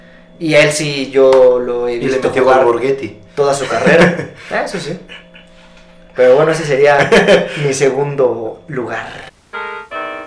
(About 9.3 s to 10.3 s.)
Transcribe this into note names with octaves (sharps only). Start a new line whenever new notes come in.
G#3 A3 G#4 A#4
E2 D#3 C4 E4 D5 E5